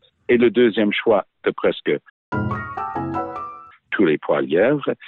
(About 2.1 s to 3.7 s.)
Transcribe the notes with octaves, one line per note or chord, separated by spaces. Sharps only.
B1 F2 G#2 G#3 B5 F6
C#6 D#6 A#6
G5 A5 D6 E6
F#1 C4 E4 G#5
B4 C#5 F#5 B5 E6
D6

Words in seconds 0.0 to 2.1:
et le deuxième choix de presque